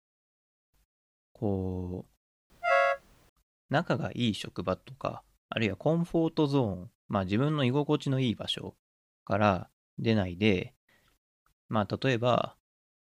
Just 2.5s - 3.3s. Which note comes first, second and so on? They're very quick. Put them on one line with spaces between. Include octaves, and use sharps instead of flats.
F5 E5 C#5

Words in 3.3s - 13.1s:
仲がいい職場とか、あるいはコンフォートゾーン、まあ自分の居心地のいい場所から出ないで、まあ例えば、